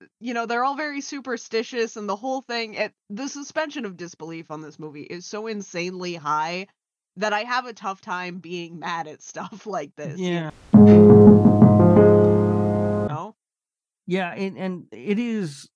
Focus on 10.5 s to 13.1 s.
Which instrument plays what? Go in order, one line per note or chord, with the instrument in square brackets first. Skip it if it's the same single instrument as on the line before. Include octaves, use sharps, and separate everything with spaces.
[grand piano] G#2 [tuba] G#3
[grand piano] F3
G#2
G#2
G#2
G#2
F3
G#3